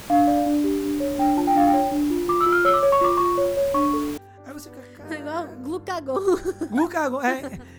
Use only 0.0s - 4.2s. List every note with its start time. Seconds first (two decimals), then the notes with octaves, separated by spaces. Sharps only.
0.10 D4 F5
0.27 D5
0.46 D4
0.64 G4
0.83 D4
1.00 C#5
1.18 D4 G5
1.37 F4 A5
1.47 G5
1.55 D4 F5
1.67 G5
1.73 C#5
1.92 D4
2.10 F4
2.28 F4 D6
2.41 E6
2.46 F4
2.52 F6
2.65 C#5 E6
2.74 D6
2.83 C#5
2.92 C#6
3.01 F4 D6
3.17 F4 C#6
3.37 C#5
3.57 C#5
3.74 D4 C#6
3.93 A4